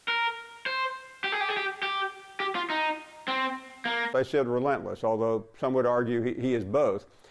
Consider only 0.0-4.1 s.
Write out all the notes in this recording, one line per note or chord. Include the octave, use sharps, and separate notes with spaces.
A#4
C5
G4
G#4
G4
G#4
G4
G4
G4
F4
D#4
C4
A#3